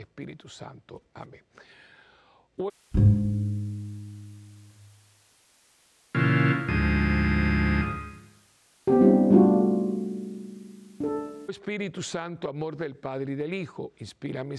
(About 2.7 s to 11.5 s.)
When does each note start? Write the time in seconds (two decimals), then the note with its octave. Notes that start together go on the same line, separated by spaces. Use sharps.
2.94 G#2 D4
6.15 A#2 C#3 E3 F4
6.68 D2 G#2 F3 D#6
8.87 B3 C4 G4
9.01 G3 C4 C#4 D#4 F4
9.30 G3 A3 D4 F4 F#4
11.00 D4 A4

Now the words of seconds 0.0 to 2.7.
Espíritu Santo. Amén. Oh